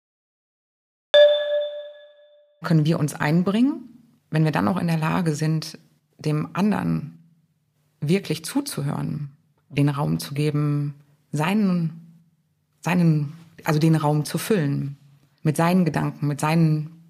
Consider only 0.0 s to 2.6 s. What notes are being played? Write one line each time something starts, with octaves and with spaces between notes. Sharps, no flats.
D5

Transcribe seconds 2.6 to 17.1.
können wir uns einbringen. Wenn wir dann auch in der Lage sind, dem anderen wirklich zuzuhören, den Raum zu geben, seinen, seinen, also den Raum zu füllen, mit seinen Gedanken, mit seinen